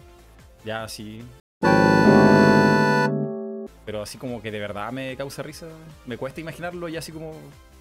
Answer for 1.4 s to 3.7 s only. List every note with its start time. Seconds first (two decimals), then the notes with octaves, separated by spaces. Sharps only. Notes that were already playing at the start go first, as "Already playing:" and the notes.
1.63 G#1 F3 B4 C#5 G5 A5
2.05 D3 G#3 A3 B3 G4 C#5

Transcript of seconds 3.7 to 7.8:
Pero así como que de verdad me causa risa, me cuesta imaginarlo ya así como...